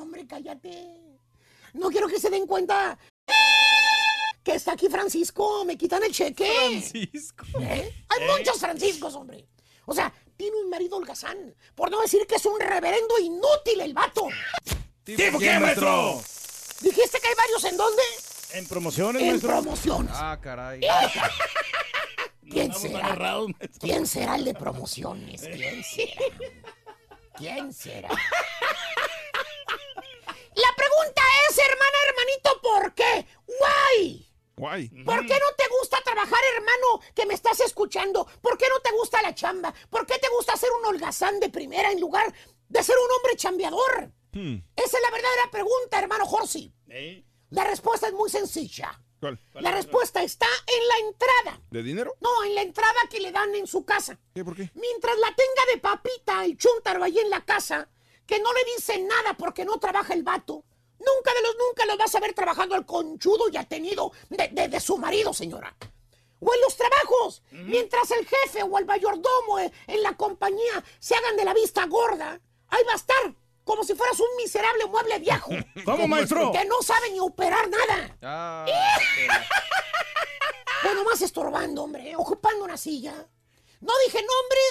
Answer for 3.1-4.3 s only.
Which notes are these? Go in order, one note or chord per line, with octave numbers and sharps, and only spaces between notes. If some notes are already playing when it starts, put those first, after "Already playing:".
G#5 A5